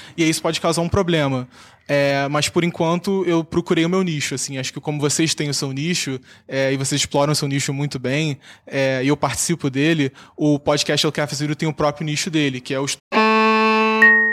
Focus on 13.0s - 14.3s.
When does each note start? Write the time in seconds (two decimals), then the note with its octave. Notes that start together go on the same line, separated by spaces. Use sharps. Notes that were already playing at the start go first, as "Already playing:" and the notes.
13.13 A3
14.02 A#6